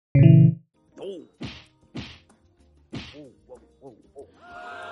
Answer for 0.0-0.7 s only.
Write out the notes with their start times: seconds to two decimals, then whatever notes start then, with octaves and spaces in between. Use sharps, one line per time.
0.15 C#3
0.19 A#2
0.23 E3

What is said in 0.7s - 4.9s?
Oh. Oh, oh, oh.